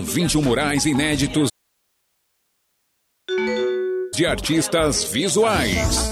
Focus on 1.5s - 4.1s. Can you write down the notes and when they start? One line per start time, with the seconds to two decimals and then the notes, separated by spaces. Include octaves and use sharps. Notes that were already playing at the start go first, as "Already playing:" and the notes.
3.29 F#4
3.38 A3
3.47 B4
3.56 F#4